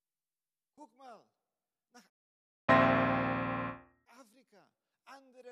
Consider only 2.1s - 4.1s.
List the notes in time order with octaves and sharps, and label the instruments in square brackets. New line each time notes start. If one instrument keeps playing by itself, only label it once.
[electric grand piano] A#1 D#2 C4 E5 C6 A#6